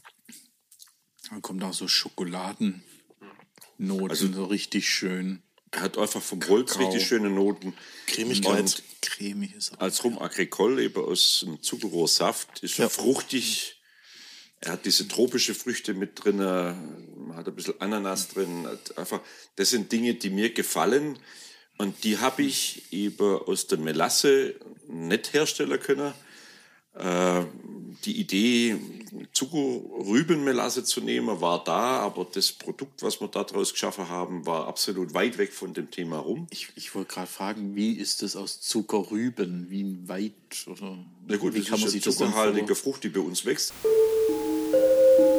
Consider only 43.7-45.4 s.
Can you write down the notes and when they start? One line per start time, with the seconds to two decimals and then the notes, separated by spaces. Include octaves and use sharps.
43.85 A4
44.29 D#4
44.73 C5
45.18 D#4